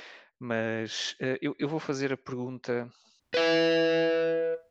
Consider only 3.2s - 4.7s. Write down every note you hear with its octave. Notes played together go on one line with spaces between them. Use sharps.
B4 E5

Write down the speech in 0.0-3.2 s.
mas uh, eu, eu, vou fazer a pergunta